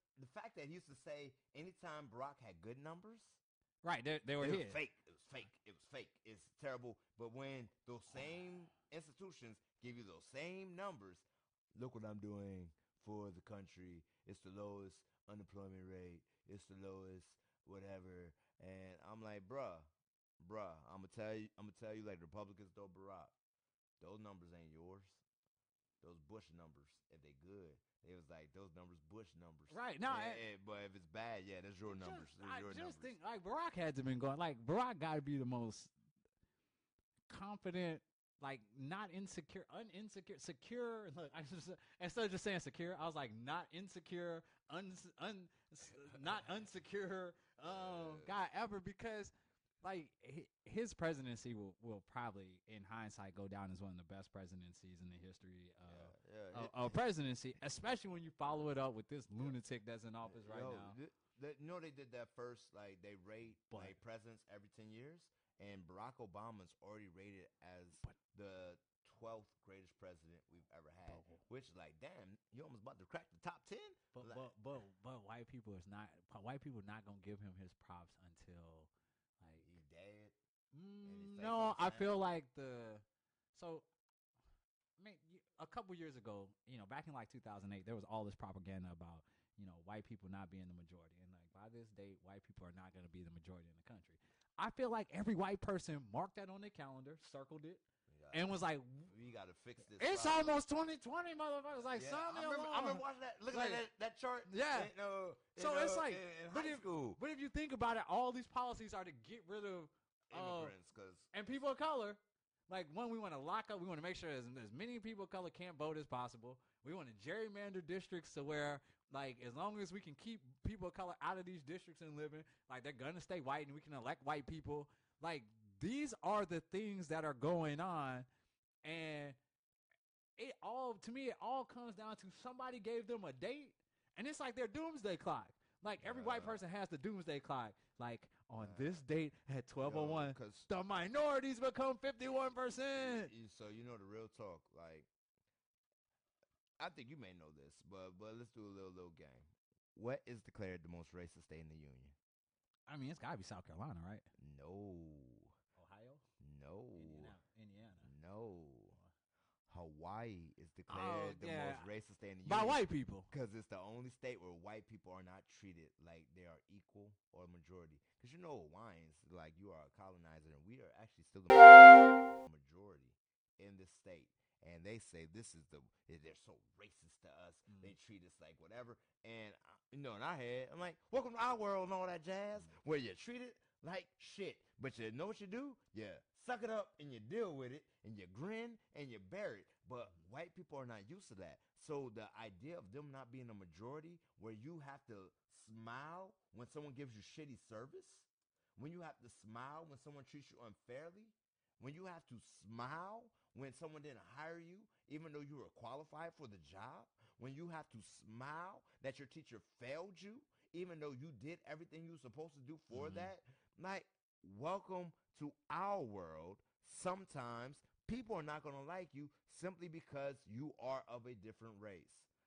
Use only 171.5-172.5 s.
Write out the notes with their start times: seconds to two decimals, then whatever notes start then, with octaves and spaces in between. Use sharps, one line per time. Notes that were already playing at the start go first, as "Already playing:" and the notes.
Already playing: C4 G4 A#4
171.58 F5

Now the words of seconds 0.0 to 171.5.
the fact that he used to say anytime Barack had good numbers, Right, they, they were it was fake. It was fake. It was fake. It's terrible. But when those same institutions give you those same numbers, look what I'm doing for the country. It's the lowest unemployment rate. It's the lowest whatever. And I'm like, bruh, bruh, I'm gonna tell you, I'm gonna tell you, like Republicans, though, Barack, those numbers ain't yours. Those Bush numbers, if they good, it was like those numbers, Bush numbers. Right, no, Yeah, I- yeah, but if it's bad, yeah, that's your numbers. Just, That's I your just numbers. think like Barack had to been going like Barack got to be the most confident, like not insecure, uninsecure, secure. Look, I just instead of just saying secure, I was like not insecure, un, un not unsecure um, guy ever because like his presidency will will probably in hindsight go down as one of the best presidencies in the history of. yeah, Of, it- of presidency, especially when you follow it up with this lunatic that's in office right Yo, now. th- th- you know they did that first, like they rate But- like presidents every ten years, and Barack Obama's already rated as the twelfth greatest president we've ever had. Which, like, damn, you almost about to crack the top ten. But Like, but but but white people is not white people not gonna give him his props until like he dead. mm, no I feel like the so I mean a couple years ago you know back in like 2008 there was all this propaganda about you know white people not being the majority. And like by this date white people are not gonna be the majority in the country. I feel like every white person marked that on their calendar circled it And was like we got to fix this. it's problem. almost 2020 motherfuckers like Yeah, I remember, I along. remember watching that. Looking Like- at that, that chart. Yeah. So it's know, like, in, but if, school, but if you think about it, all these policies are to get rid of uh, immigrants, because and people of color. Like one, we want to lock up. We want to make sure as, as many people of color can't vote as possible. We want to gerrymander districts to where, like, as long as we can keep people of color out of these districts and living, like they're gonna stay white, and we can elect white people. Like these are the things that are going on, and it all to me it all comes down to somebody gave them a date and it's like their doomsday clock like every white Uh. person has the doomsday clock like on this date at 1201 'cause- the minorities become 51% So you know the real talk. Like, I think you may know this, but but let's do a little little game. What is declared the most racist state in the union? i mean it's gotta be south carolina right No, ohio no, indiana indiana no. Hawaii is declared the Oh, yeah. most racist state in the by union white people because it's the only state where white people are not treated like they are equal or majority. Because you know Hawaiians, like you are a colonizer, and we are actually still the